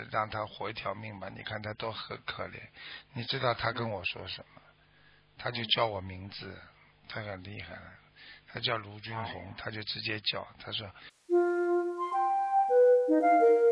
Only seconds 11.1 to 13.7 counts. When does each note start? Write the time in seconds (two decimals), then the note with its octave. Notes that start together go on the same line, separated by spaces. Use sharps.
11.30 F4
11.98 C6
12.13 G5
12.70 B4
13.08 D#4
13.22 F5
13.41 A#4